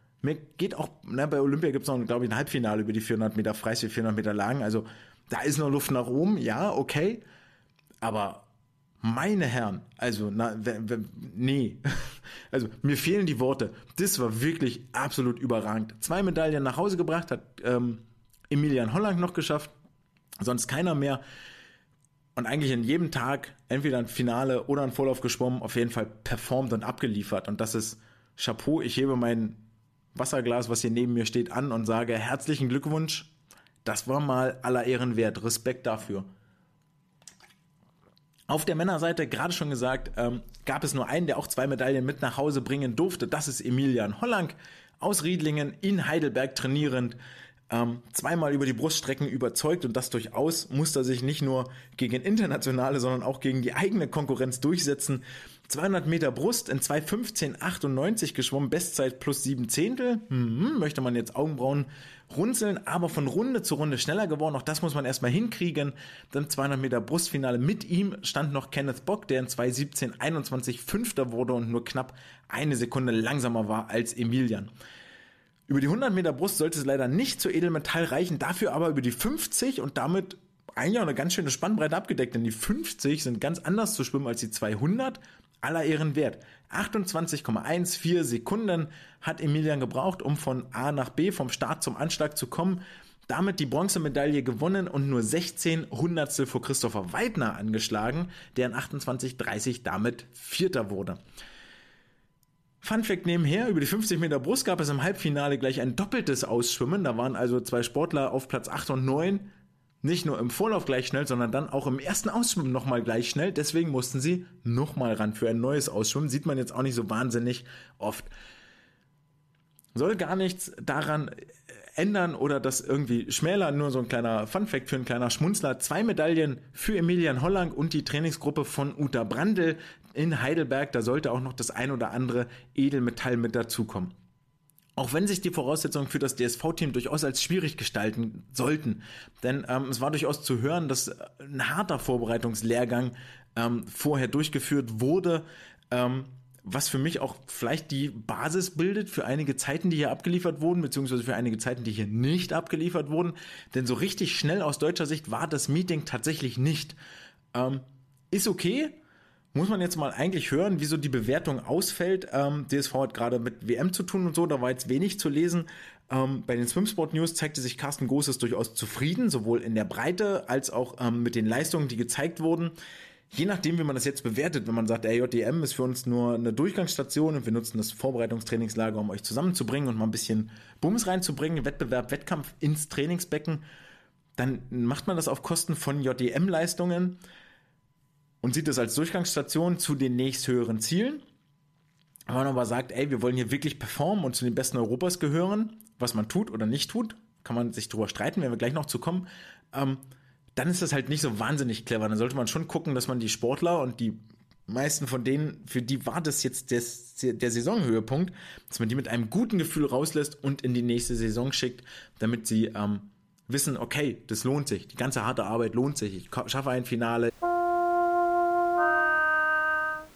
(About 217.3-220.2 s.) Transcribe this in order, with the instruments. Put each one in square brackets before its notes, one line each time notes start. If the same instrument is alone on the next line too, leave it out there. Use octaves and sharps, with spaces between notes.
[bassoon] F4
[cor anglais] D#4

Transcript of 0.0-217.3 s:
Mir geht auch, na, bei Olympia gibt's noch, glaube ich, ein Halbfinale über die 400 Meter Freistil, 400 Meter Lagen. Also da ist noch Luft nach oben, ja, okay. Aber meine Herren, also, na, nee. Also, mir fehlen die Worte. Das war wirklich absolut überragend. Zwei Medaillen nach Hause gebracht, hat ähm, Emilian Holland noch geschafft, sonst keiner mehr. Und eigentlich in jedem Tag entweder ein Finale oder ein Vorlauf geschwommen, auf jeden Fall performt und abgeliefert. Und das ist Chapeau. Ich hebe mein Wasserglas, was hier neben mir steht, an und sage herzlichen Glückwunsch das war mal aller Ehren wert. Respekt dafür. Auf der Männerseite, gerade schon gesagt, ähm, gab es nur einen, der auch zwei Medaillen mit nach Hause bringen durfte. Das ist Emilian Hollang aus Riedlingen in Heidelberg trainierend. Ähm, zweimal über die Bruststrecken überzeugt und das durchaus musste er sich nicht nur gegen internationale, sondern auch gegen die eigene Konkurrenz durchsetzen. 200 Meter Brust in 2.15.98 geschwommen, Bestzeit plus sieben Zehntel. Hm, möchte man jetzt Augenbrauen runzeln, aber von Runde zu Runde schneller geworden. Auch das muss man erstmal hinkriegen. Dann 200 Meter Brustfinale. Mit ihm stand noch Kenneth Bock, der in 2.17.21 Fünfter wurde und nur knapp eine Sekunde langsamer war als Emilian. Über die 100 Meter Brust sollte es leider nicht zu Edelmetall reichen, dafür aber über die 50 und damit eigentlich auch eine ganz schöne Spannbreite abgedeckt, denn die 50 sind ganz anders zu schwimmen als die 200. Aller Ehren wert. 28,14 Sekunden hat Emilian gebraucht, um von A nach B, vom Start zum Anschlag zu kommen. Damit die Bronzemedaille gewonnen und nur 16 Hundertstel vor Christopher Weidner angeschlagen, der in 28,30 damit Vierter wurde. Fun Fact nebenher, über die 50 Meter Brust gab es im Halbfinale gleich ein doppeltes Ausschwimmen. Da waren also zwei Sportler auf Platz 8 und 9 nicht nur im Vorlauf gleich schnell, sondern dann auch im ersten Ausschwimmen nochmal gleich schnell. Deswegen mussten sie nochmal ran für ein neues Ausschwimmen. Sieht man jetzt auch nicht so wahnsinnig oft. Soll gar nichts daran ändern oder das irgendwie schmälern. Nur so ein kleiner Funfact für ein kleiner Schmunzler. Zwei Medaillen für Emilian Hollang und die Trainingsgruppe von Uta Brandl in Heidelberg. Da sollte auch noch das ein oder andere Edelmetall mit dazukommen. Auch wenn sich die Voraussetzungen für das DSV-Team durchaus als schwierig gestalten sollten. Denn ähm, es war durchaus zu hören, dass ein harter Vorbereitungslehrgang ähm, vorher durchgeführt wurde. Ähm, was für mich auch vielleicht die Basis bildet für einige Zeiten, die hier abgeliefert wurden, beziehungsweise für einige Zeiten, die hier nicht abgeliefert wurden. Denn so richtig schnell aus deutscher Sicht war das Meeting tatsächlich nicht. Ähm, ist okay, muss man jetzt mal eigentlich hören, wieso die Bewertung ausfällt. Ähm, DSV hat gerade mit WM zu tun und so, da war jetzt wenig zu lesen. Ähm, bei den Swimsport News zeigte sich Carsten Großes durchaus zufrieden, sowohl in der Breite als auch ähm, mit den Leistungen, die gezeigt wurden je nachdem, wie man das jetzt bewertet, wenn man sagt, der JDM ist für uns nur eine Durchgangsstation und wir nutzen das Vorbereitungstrainingslager, um euch zusammenzubringen und mal ein bisschen Bums reinzubringen, Wettbewerb, Wettkampf ins Trainingsbecken, dann macht man das auf Kosten von JDM-Leistungen und sieht das als Durchgangsstation zu den nächsthöheren Zielen. Wenn man aber sagt, ey, wir wollen hier wirklich performen und zu den Besten Europas gehören, was man tut oder nicht tut, kann man sich drüber streiten, wenn wir gleich noch zu kommen, ähm, dann ist das halt nicht so wahnsinnig clever. Dann sollte man schon gucken, dass man die Sportler und die meisten von denen, für die war das jetzt des, der Saisonhöhepunkt, dass man die mit einem guten Gefühl rauslässt und in die nächste Saison schickt, damit sie ähm, wissen, okay, das lohnt sich, die ganze harte Arbeit lohnt sich, ich schaffe ein Finale,